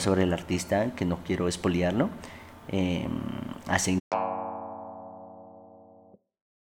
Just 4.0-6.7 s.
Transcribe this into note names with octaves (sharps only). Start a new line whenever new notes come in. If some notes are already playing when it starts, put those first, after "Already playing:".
F#2 A2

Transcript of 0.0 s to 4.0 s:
sobre el artista, que no quiero espoliarlo, eh, hacen